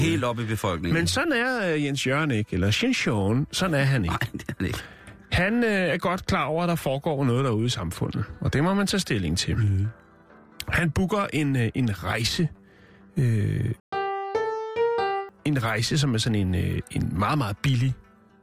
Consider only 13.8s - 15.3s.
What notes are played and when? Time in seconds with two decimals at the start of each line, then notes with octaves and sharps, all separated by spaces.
13.92 G4
14.35 A4
14.76 A#4
14.98 G4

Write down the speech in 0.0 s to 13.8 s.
Helt op i befolkningen. Men sådan er uh, Jens Jørgen ikke, eller Shinshon, sådan er han ikke. Nej, det er det ikke. Han øh, er godt klar over, at der foregår noget derude i samfundet, og det må man tage stilling til. Mm. Han booker en, øh, en rejse, øh,